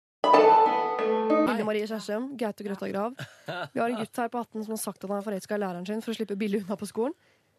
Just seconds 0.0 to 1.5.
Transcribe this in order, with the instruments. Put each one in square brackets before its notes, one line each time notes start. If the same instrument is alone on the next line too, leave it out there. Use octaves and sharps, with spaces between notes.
[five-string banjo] B5
E3 A4 A5
B3
A3
D#4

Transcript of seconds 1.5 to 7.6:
Hilde Marie Kjersem, Gaute Grøtta Grav. Vi har en gutt her på 18 som har sagt at han er forelska i læreren sin for å slippe billig unna på skolen.